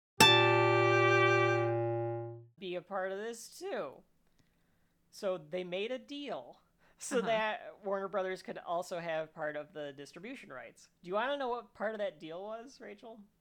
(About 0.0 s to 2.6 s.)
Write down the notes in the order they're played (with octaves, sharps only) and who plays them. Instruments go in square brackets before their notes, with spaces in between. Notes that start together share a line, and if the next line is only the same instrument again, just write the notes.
[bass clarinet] A#2 [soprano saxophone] G4 [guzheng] A5